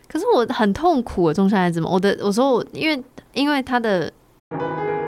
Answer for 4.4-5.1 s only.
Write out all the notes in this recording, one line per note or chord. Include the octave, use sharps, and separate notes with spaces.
G#1 F#2 E3 A#4
B4
G#4
A#4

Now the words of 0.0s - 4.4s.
可是我很痛苦啊，《仲夏之梦》，我的我说我因为因为他的